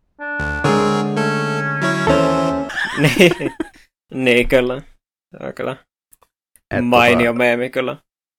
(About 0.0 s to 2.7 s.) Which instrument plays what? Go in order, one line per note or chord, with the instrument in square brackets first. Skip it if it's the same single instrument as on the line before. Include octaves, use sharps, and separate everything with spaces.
[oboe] D4
[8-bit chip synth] D2
[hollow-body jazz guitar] D3 G#3 [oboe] C4 [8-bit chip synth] G#4 A#4 C#5
[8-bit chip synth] A3 A4 [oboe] C#4
[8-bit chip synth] F#3 E4 C#5
[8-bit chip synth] D#2 E3 C5 [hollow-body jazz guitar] C#4 A4 [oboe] E5